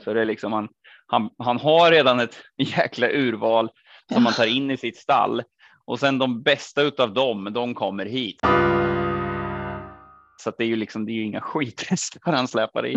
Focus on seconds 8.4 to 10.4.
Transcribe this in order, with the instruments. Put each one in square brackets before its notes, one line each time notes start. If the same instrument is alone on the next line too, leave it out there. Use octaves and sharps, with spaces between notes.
[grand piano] C#2 G2 F4 B4 D6 D#6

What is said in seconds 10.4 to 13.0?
Så det är ju liksom, det är ju inga skithästar han släpar hit.